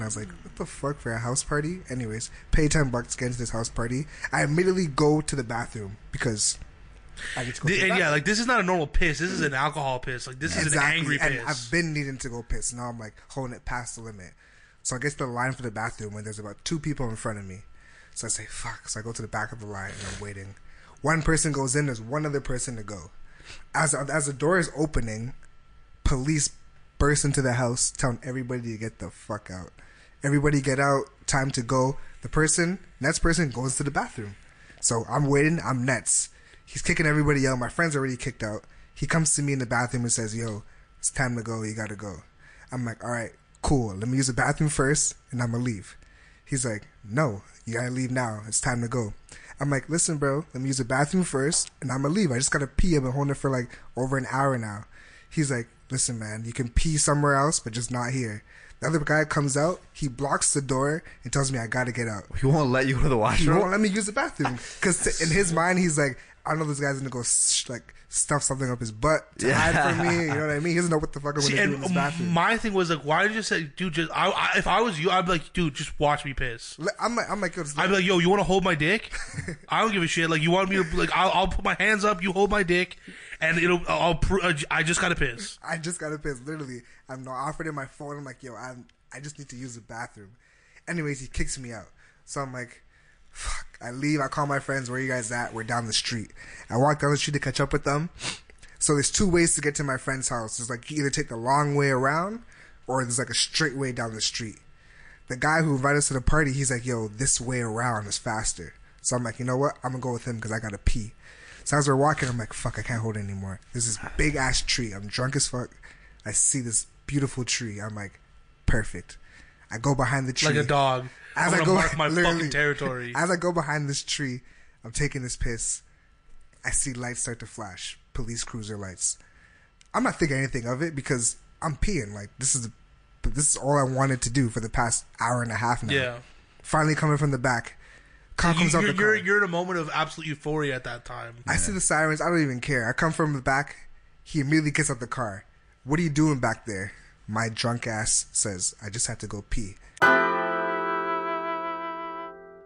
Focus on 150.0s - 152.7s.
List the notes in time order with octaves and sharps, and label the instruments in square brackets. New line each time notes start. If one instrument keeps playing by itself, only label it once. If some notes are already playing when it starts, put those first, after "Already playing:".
[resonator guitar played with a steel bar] F3 A3 C4 [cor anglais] E4 [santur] G4 E5 B5 [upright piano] F#6